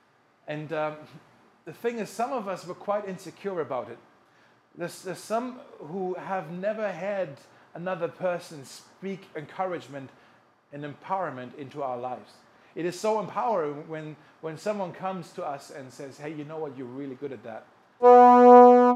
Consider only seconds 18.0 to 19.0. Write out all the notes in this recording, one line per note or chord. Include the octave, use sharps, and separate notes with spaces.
B3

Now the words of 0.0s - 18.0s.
And um, the thing is, some of us were quite insecure about it. There's, there's some who have never had another person speak encouragement and empowerment into our lives. It is so empowering when, when someone comes to us and says, Hey, you know what? You're really good at that.